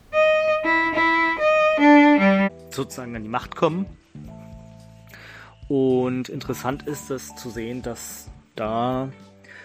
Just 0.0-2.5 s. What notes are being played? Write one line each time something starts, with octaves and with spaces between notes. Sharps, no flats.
D#5
E4
E4
D#5
D4
G3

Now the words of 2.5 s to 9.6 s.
sozusagen an die Macht kommen. Und interessant ist es zu sehen, dass da